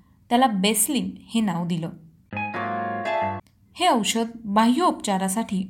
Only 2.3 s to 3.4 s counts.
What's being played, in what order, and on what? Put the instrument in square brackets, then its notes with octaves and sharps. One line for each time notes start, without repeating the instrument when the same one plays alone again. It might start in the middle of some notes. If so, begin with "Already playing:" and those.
[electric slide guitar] G#2 G#5
[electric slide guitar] G#2 F#3 A#3 [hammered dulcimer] F4 C#5 D6
[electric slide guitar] A3 G#4 [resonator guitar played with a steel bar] E5 A5
[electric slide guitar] G2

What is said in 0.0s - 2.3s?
त्याला बेसलिन हे नाव दिलं.